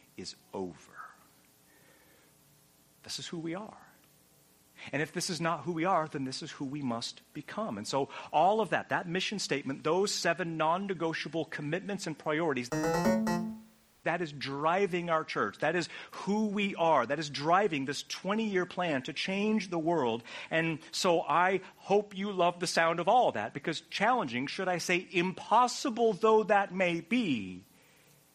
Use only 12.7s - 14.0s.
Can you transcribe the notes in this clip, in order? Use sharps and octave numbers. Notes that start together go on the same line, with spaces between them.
D#3
E3
F3
F#3 A3
F3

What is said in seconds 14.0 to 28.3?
that is driving our church. That is who we are. That is driving this 20 year plan to change the world. And so, I hope you love the sound of all of that because challenging, should I say impossible though that may be,